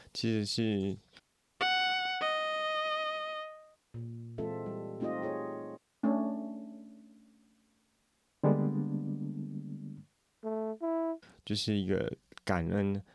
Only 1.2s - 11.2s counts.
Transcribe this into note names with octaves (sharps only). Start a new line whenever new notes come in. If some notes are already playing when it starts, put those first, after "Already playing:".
F#5
D#5
A#2
E3 G#3 C4 F4 A4 E5
G3
A3 C4 D#4 F4 G4 D#5
F4 G#4 C#5
A3 C#4 D4
D3 G3 G#3 A#3 B3 D4
A3
E4